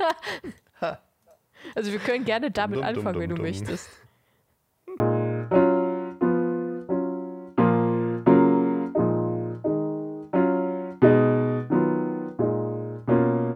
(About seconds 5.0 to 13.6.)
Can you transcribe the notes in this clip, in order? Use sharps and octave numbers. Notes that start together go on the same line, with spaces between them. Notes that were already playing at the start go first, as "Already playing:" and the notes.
Already playing: A#2 G#3 D#4
F#3 C#4 F4
F3 B3 F4
F#3 C#4 F4
A#2 F3 A#3 F4
C#3 F#3 A#3 F4
A#2 F3 G#3 D#4
D#3 G#3 D#4
F#3 C#4 F4
B2 G#3 D#4
D#3 F#3 B3 F4
A#2 G#3 D#4
B2 A#3 C#4 F4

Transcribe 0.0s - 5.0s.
also wir können gerne damit Dum, dum, anfangen, wenn du dum, dum. möchtest.